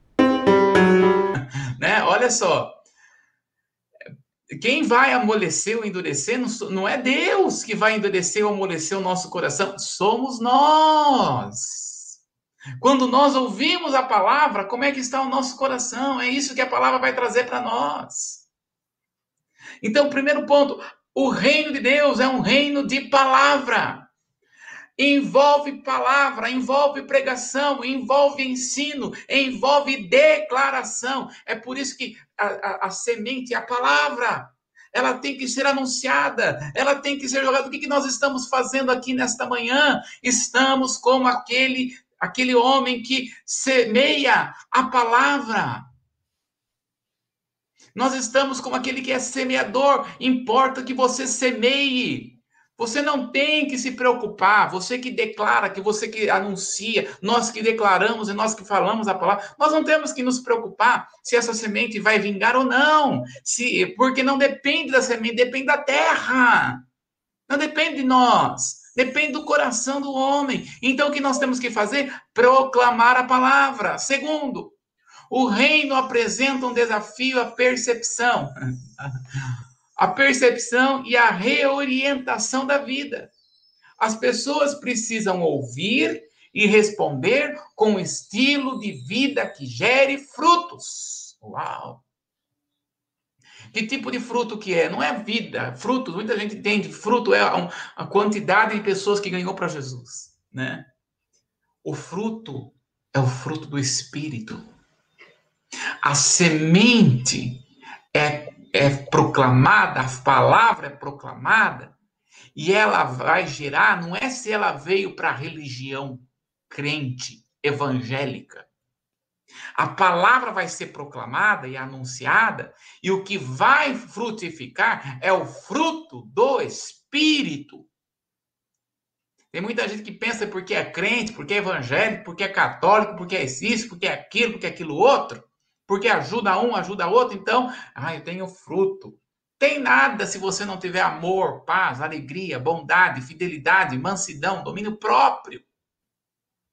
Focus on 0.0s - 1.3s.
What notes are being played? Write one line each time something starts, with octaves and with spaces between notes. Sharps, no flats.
C4
G3
F#3
G3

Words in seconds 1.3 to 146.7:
Né? Olha só, quem vai amolecer ou endurecer não é Deus que vai endurecer ou amolecer o nosso coração, somos nós. Quando nós ouvimos a palavra, como é que está o nosso coração? É isso que a palavra vai trazer para nós. Então, primeiro ponto, o reino de Deus é um reino de palavra. Envolve palavra, envolve pregação, envolve ensino, envolve declaração. É por isso que a, a, a semente a palavra ela tem que ser anunciada, ela tem que ser jogada. O que, que nós estamos fazendo aqui nesta manhã? Estamos como aquele aquele homem que semeia a palavra. Nós estamos como aquele que é semeador, importa que você semeie. Você não tem que se preocupar, você que declara, que você que anuncia, nós que declaramos e nós que falamos a palavra, nós não temos que nos preocupar se essa semente vai vingar ou não, se porque não depende da semente, depende da terra. Não depende de nós. Depende do coração do homem. Então, o que nós temos que fazer? Proclamar a palavra. Segundo, o reino apresenta um desafio à percepção. A percepção e a reorientação da vida. As pessoas precisam ouvir e responder com um estilo de vida que gere frutos. Uau! Que tipo de fruto que é? Não é vida. Fruto, muita gente entende. Fruto é a quantidade de pessoas que ganhou para Jesus, né? O fruto é o fruto do Espírito. A semente é, é proclamada, a palavra é proclamada, e ela vai gerar, não é se ela veio para a religião crente, evangélica, a palavra vai ser proclamada e anunciada, e o que vai frutificar é o fruto do Espírito. Tem muita gente que pensa porque é crente, porque é evangélico, porque é católico, porque é isso, porque é aquilo, porque é aquilo outro, porque ajuda um, ajuda outro, então, ah, eu tenho fruto. Tem nada se você não tiver amor, paz, alegria, bondade, fidelidade, mansidão, domínio próprio.